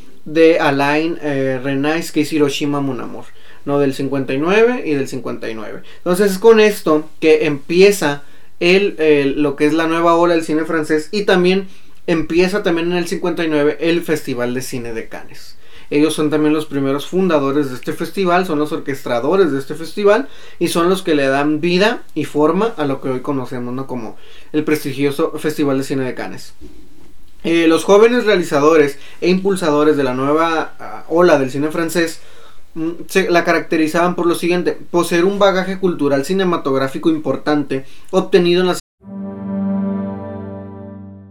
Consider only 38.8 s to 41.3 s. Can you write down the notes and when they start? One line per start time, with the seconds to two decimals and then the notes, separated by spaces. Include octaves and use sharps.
39.03 G2 G3 A3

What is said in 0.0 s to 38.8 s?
de Alain eh, Renais, que es Hiroshima Mon Amour del 59 y del 59. Entonces es con esto que empieza el, lo que es la nueva ola del cine francés y también empieza también en el 59 el Festival de Cine de Cannes. Ellos son también los primeros fundadores de este festival, son los orquestadores de este festival y son los que le dan vida y forma a lo que hoy conocemos ¿no? como el prestigioso Festival de Cine de Cannes. Eh, los jóvenes realizadores e impulsadores de la nueva ah, ola del cine francés se la caracterizaban por lo siguiente, poseer un bagaje cultural cinematográfico importante obtenido en las